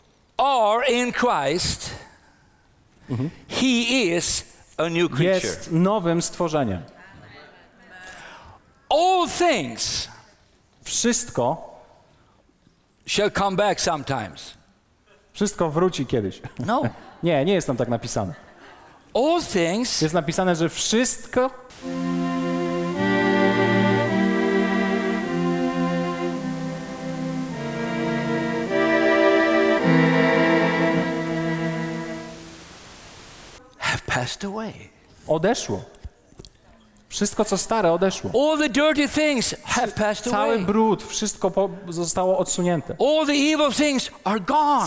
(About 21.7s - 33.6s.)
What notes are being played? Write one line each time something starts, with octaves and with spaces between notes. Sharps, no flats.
F3 C4 F4
A#2 G3 D4 G4
G3 A#3 E4 G4
F3 C4 F4
E3 G3 C4
D3 F3 A#3 E4 A#4
A#3 E4 G4 D5
E3 A3 C4 E4 A#4
E3 A#3 E4